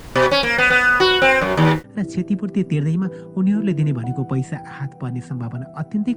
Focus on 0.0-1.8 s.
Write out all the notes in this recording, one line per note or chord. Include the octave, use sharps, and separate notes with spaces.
B2
C#4
A#3
B3
B3
F#4
C4
F#2
D#2